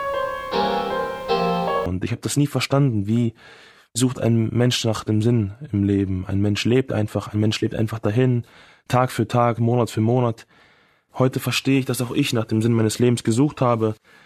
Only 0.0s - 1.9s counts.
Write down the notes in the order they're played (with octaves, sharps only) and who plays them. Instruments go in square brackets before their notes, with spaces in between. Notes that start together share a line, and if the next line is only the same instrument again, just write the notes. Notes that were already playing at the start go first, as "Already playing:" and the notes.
Already playing: [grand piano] C#5
C5
[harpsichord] E3 G3 A#3 C#4 E4 [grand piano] A#4
[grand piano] C5
[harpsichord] F3 A#3 E4 G4 C5
[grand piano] C#5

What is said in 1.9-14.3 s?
Und ich habe das nie verstanden, wie, sucht ein Mensch nach dem Sinn im Leben. Ein Mensch lebt einfach, ein Mensch lebt einfach dahin, Tag für Tag, Monat für Monat. Heute verstehe ich, dass auch ich nach dem Sinn meines Lebens gesucht habe